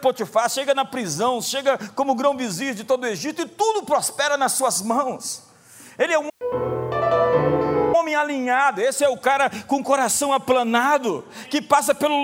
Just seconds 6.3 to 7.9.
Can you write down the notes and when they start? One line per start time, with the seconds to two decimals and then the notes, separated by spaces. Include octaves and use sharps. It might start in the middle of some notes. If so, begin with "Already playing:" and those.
6.41 B4
6.52 E2 B2 A4 C5
6.92 D5
7.02 E5
7.11 B4 D5
7.32 E2 D3 F3 A4 C5
7.61 A4
7.73 G#4 B4